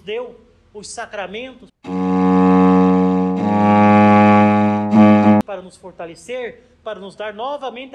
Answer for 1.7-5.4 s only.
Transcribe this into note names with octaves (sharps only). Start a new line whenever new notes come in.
F#2
G#2
G#2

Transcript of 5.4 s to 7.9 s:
para nos fortalecer, para nos dar novamente